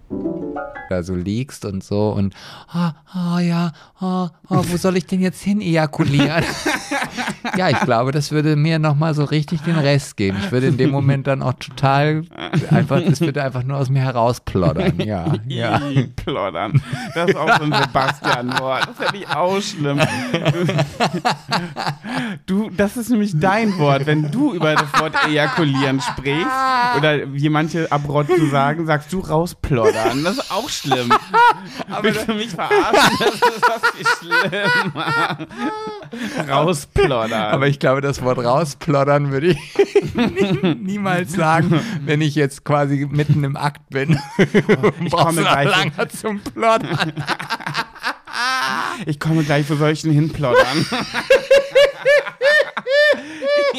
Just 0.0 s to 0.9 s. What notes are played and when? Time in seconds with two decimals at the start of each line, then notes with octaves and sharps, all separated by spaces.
0.10 B2 G3 C4 D4
0.24 E3 F#3 D#4 E4 F#4 D5
0.41 C#4 D4 F4 A4
0.55 C#5 D5 F#5 G#5 D#6 F6
0.75 G5 G#5 G6 G#6 B6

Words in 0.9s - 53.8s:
da so liegst und so und, ah, ah, ja, ah, ah, wo soll ich denn jetzt hin ejakulieren? ja, ich glaube, das würde mir nochmal so richtig den Rest geben. Ich würde in dem Moment dann auch total einfach, das würde einfach nur aus mir herausploddern, ja, ja. Ploddern. Das ist auch so ein Sebastian-Wort. Das finde ich auch schlimm. Du, das ist nämlich dein Wort. Wenn du über das Wort ejakulieren sprichst, oder wie manche abrotzen sagen, sagst du rausploddern. Das ist auch schlimm. Willst du mich verarschen? Das ist das viel schlimmer. Rausploddern. Aber ich glaube, das Wort rausploddern würde ich nie- niemals sagen, wenn ich jetzt quasi mitten im Akt bin. Ich komme gleich- lange zum Ploddern. Ich komme gleich für solchen hinploddern.